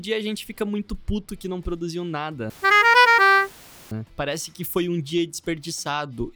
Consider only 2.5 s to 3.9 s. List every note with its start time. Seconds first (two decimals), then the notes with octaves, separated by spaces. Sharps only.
2.64 G4
2.71 G#4
2.83 A#4
2.94 B4
3.06 A#4
3.19 G4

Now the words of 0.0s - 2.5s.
dia a gente fica muito puto que não produziu nada.